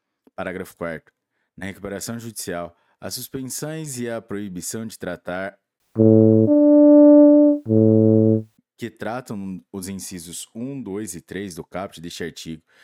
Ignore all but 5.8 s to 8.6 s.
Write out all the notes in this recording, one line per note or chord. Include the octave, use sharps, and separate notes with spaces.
A2
D4
A2